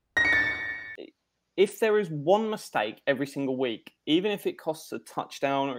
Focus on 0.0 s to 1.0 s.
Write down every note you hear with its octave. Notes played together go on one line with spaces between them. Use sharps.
A#6
C#7
A6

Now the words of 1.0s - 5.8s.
if there is one mistake every single week, even if it costs a touchdown or